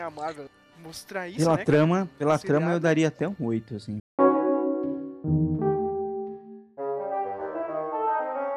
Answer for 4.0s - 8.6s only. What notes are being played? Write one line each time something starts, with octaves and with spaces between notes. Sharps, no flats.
C#4 D#4 F#4 B4 C#5
E2 D#3
A3 G4
C#3
G3
G4
G2
D#2
E4
D#3
A4
D#4
C4
C#4